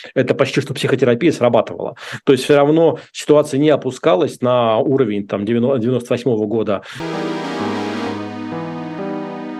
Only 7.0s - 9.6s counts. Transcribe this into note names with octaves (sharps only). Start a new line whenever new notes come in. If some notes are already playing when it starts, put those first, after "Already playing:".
Already playing: E3 D#4 E4 G4 G#4 A#4
G3 B3 D#4
A#3 C#4
G#2
B3 D#4
C#4
G#2 B3 D#4
E3
G3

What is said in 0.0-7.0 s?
это почти что психотерапия срабатывала. То есть все равно ситуация не опускалась на уровень там, 98 -го года